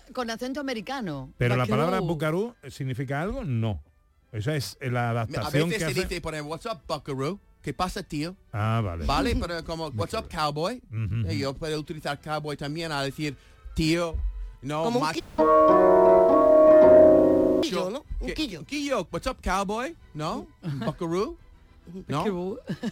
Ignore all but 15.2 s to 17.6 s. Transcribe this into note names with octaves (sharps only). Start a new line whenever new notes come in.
D#4 A#4 C#5
F#3 E4 F4
E5 F5
C#4 D#4
F4 D#5
F#2 C3 D#4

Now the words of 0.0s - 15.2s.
con acento americano. Pero la palabra Bucarú significa algo, no. Esa es la A adaptación veces que se hace. dice, por ejemplo, what's up, buckaroo? ¿Qué pasa, tío? Ah, vale. ¿Vale? Pero como, what's up, cowboy? Eh, Yo puedo utilizar cowboy también a decir tío, no, Como un macho.